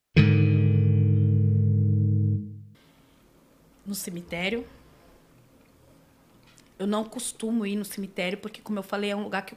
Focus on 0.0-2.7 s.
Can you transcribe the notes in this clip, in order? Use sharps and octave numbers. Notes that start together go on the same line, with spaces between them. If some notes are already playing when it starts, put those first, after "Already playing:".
G#2 D3 D#3